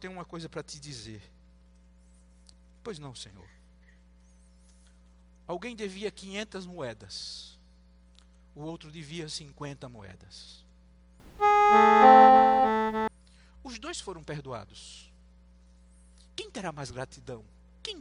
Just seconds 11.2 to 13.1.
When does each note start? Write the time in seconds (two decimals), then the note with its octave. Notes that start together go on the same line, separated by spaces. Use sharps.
11.41 G#4
11.71 A3
12.01 C4
12.32 A3
12.62 A3
12.92 A3